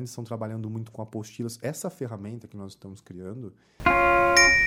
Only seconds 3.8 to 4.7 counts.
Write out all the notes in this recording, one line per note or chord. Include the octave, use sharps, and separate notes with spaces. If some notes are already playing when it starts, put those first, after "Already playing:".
C#4 F4
A#6 D7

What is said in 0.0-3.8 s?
estão trabalhando muito com apostilas. Essa ferramenta que nós estamos criando,